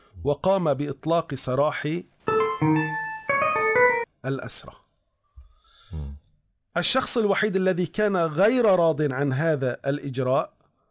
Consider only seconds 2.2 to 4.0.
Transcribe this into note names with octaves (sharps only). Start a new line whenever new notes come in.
A4
C6
D#3
A5
C#5
D#5
A4
B4
A#4